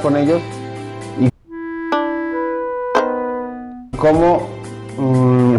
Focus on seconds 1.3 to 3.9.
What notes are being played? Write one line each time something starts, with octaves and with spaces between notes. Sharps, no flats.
E4
D4
B4
D#3 E3 B3 C5